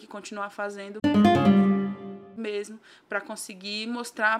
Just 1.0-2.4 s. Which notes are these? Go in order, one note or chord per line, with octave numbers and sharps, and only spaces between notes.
D4
G#3
F4
C#3
G3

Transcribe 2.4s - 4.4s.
mesmo para conseguir mostrar